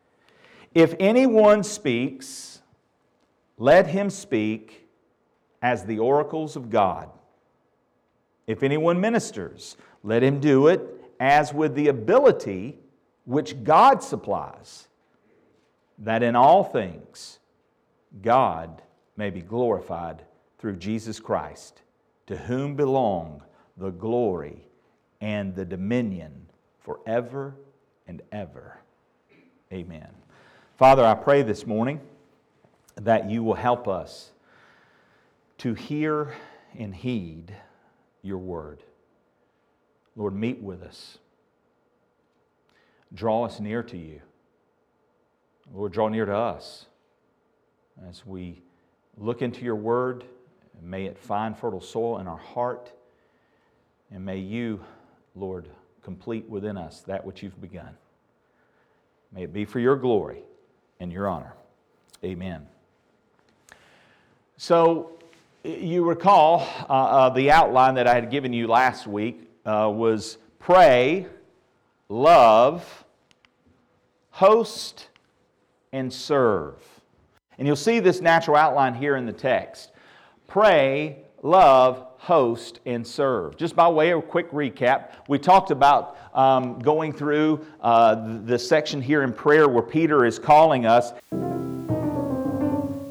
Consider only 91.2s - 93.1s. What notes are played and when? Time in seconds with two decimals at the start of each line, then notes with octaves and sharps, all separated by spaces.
91.32 F2 C3 E3 G3 E4
91.42 F4
91.51 E4
91.89 F1 E2 B2 D#4
92.03 D4
92.16 C#4
92.30 C4
92.45 G#1 F#2 C#3 C4
92.61 D4
92.72 C#4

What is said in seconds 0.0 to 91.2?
If anyone speaks, let him speak as the oracles of God. If anyone ministers, let him do it as with the ability which God supplies, that in all things God may be glorified through Jesus Christ, to whom belong the glory and the dominion forever and ever. Amen. Father, I pray this morning that you will help us to hear and heed your word. Lord, meet with us. Draw us near to you. Lord, draw near to us as we look into your word. May it find fertile soil in our heart. And may you, Lord, complete within us that which you've begun. May it be for your glory and your honor. Amen. So, you recall uh, uh, the outline that I had given you last week uh, was pray, love, host, and serve. And you'll see this natural outline here in the text. Pray, love, host, and serve. Just by way of a quick recap, we talked about um, going through uh, the section here in prayer where Peter is calling us.